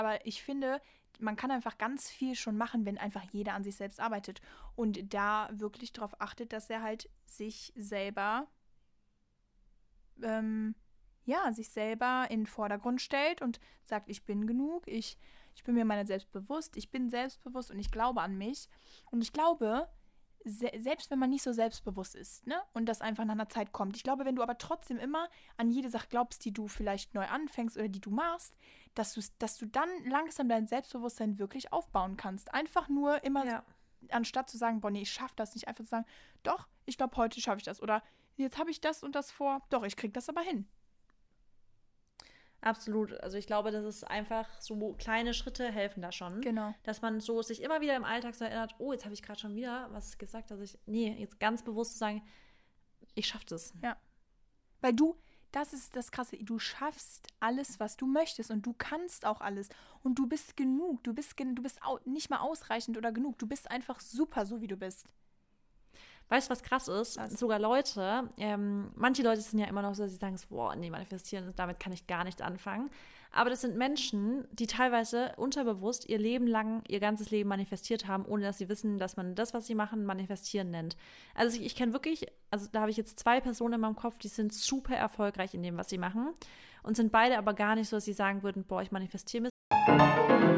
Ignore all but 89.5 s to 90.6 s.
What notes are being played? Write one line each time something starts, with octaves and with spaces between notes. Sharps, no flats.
G#5 A5
F2 D3 G#3 A#3 G#5 E7
D5 D#5 F#5 A5 C6 A6
A4 A#4
G#3 A#3 C4 C#4 E4
E3 F#3 C4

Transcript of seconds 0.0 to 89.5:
Aber ich finde, man kann einfach ganz viel schon machen, wenn einfach jeder an sich selbst arbeitet und da wirklich darauf achtet, dass er halt sich selber ähm, ja, sich selber in den Vordergrund stellt und sagt, ich bin genug, ich, ich bin mir meiner selbst bewusst, ich bin selbstbewusst und ich glaube an mich. Und ich glaube, se selbst wenn man nicht so selbstbewusst ist, ne, und das einfach nach einer Zeit kommt, ich glaube, wenn du aber trotzdem immer an jede Sache glaubst, die du vielleicht neu anfängst oder die du machst, dass du, dass du dann langsam dein Selbstbewusstsein wirklich aufbauen kannst. Einfach nur immer, Ja. anstatt zu sagen, boah, nee, ich schaff das nicht, einfach zu sagen, doch, ich glaube, heute schaffe ich das. Oder jetzt habe ich das und das vor, doch, ich krieg das aber hin. Absolut. Also ich glaube, das ist einfach so kleine Schritte helfen da schon. Genau. Dass man so sich immer wieder im Alltag so erinnert, oh, jetzt habe ich gerade schon wieder was gesagt, dass ich, nee, jetzt ganz bewusst zu sagen, ich schaffe das. Ja. Weil du, das ist das Krasse, du schaffst alles, was du möchtest und du kannst auch alles und du bist genug, du bist, gen du bist nicht mal ausreichend oder genug, du bist einfach super, so wie du bist. Weißt du, was krass ist? Was? Sogar Leute, ähm, manche Leute sind ja immer noch so, dass sie sagen, boah, nee, manifestieren, damit kann ich gar nichts anfangen. Aber das sind Menschen, die teilweise unterbewusst ihr Leben lang, ihr ganzes Leben manifestiert haben, ohne dass sie wissen, dass man das, was sie machen, manifestieren nennt. Also ich, ich kenne wirklich, also da habe ich jetzt zwei Personen in meinem Kopf, die sind super erfolgreich in dem, was sie machen und sind beide aber gar nicht so, dass sie sagen würden, boah, ich manifestiere mir